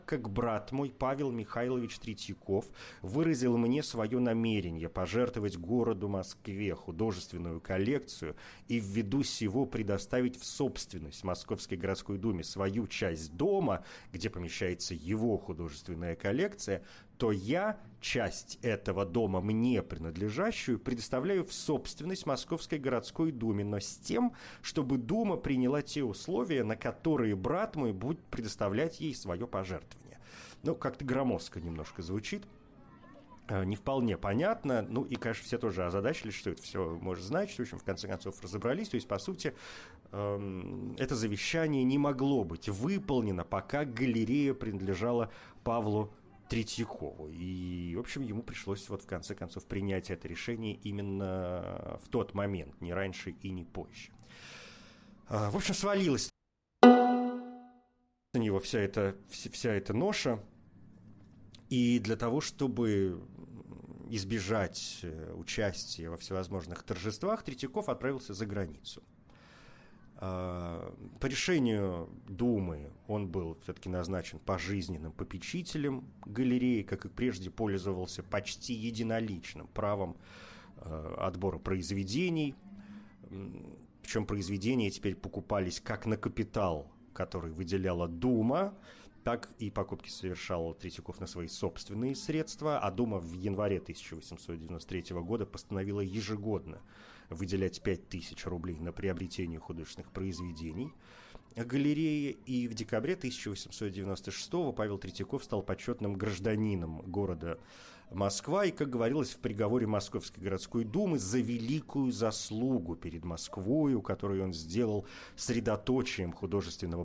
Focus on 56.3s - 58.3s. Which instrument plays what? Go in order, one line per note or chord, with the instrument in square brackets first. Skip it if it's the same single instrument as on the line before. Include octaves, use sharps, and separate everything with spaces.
[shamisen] B3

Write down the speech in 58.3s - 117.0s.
на него вся эта, вся эта ноша. И для того, чтобы избежать э, участия во всевозможных торжествах, Третьяков отправился за границу. А, по решению Думы он был все-таки назначен пожизненным попечителем галереи, как и прежде пользовался почти единоличным правом э, отбора произведений. Причем произведения теперь покупались как на капитал, который выделяла Дума, так и покупки совершал Третьяков на свои собственные средства, а Дума в январе 1893 года постановила ежегодно выделять 5000 рублей на приобретение художественных произведений галереи, и в декабре 1896 Павел Третьяков стал почетным гражданином города Москва, и, как говорилось в приговоре Московской городской думы, за великую заслугу перед Москвою, которую он сделал средоточием художественного